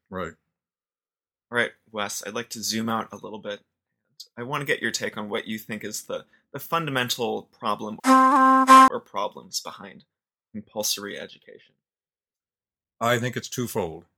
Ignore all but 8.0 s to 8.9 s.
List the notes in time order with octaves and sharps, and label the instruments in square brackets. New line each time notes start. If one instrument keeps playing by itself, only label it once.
[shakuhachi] C4
D4
C4
C4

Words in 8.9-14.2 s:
or problems behind compulsory education. I think it's twofold.